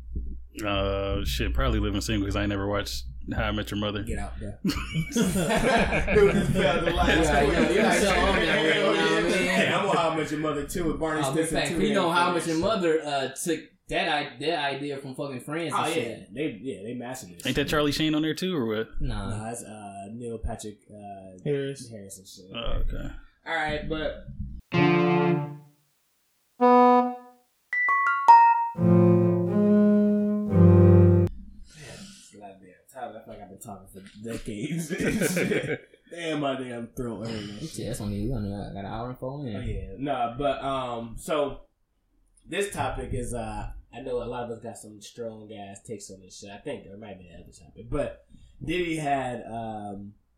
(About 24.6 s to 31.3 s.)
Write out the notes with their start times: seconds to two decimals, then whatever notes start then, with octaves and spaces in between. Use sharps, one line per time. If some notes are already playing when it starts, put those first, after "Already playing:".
24.74 D3 F3
26.61 B3
27.73 B6
27.89 C#6
28.07 F6
28.28 A#5
28.77 A2 F3
29.49 G#3
30.48 G2 F3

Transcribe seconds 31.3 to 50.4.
man, it's a damn time. I feel like I've been talking for decades. damn, my damn throat hurting. Shit, that's only we only got an hour and four Oh minutes. yeah, no, but um, so this topic is uh, I know a lot of us got some strong ass takes on this shit. I think there might be another topic, but Diddy had um,